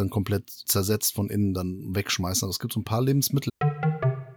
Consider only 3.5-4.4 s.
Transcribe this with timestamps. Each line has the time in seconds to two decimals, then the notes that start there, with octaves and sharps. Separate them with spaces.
3.61 D3
3.83 D#3
4.02 C3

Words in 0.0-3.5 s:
dann komplett zersetzt von innen, dann wegschmeißen. Aber es gibt so ein paar Lebensmittel,